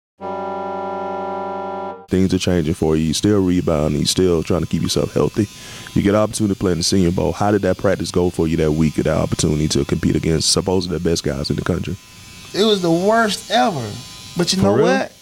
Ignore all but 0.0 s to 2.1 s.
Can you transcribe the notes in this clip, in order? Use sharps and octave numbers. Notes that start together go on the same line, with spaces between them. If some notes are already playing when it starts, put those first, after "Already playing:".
F#2 G3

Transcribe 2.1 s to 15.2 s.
Things are changing for you. You still rebounding. You still trying to keep yourself healthy. You get an opportunity to play in the Senior Bowl. How did that practice go for you that week? That opportunity to compete against supposedly the best guys in the country. It was the worst ever. But you For know real? what?